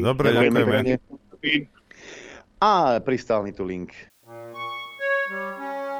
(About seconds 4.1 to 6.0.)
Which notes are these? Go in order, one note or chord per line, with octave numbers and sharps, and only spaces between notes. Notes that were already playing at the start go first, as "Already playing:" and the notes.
A#2
C#6
C#5
G3
C#4